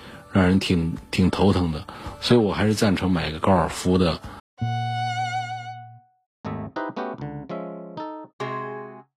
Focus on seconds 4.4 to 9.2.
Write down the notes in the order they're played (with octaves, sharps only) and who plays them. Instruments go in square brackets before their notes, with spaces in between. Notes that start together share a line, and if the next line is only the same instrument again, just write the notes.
[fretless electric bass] A#2 [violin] F#5
[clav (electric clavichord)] G#1 D#2 A3 D#5 E5
D#4 E4 G4 B4 C5 D#5
A3 B3 C#4 F#4 G4
C#2 D3
F3 G#3 C#4 E5
D#4 A4
[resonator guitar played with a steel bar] C3 G#3 F#4 G#4